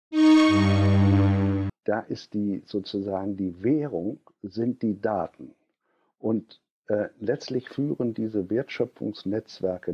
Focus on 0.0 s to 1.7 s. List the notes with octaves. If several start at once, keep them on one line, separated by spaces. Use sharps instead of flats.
D#4 C#6
G2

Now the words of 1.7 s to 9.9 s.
da ist die sozusagen die Währung, sind die Daten. Und äh, letztlich führen diese Wertschöpfungsnetzwerke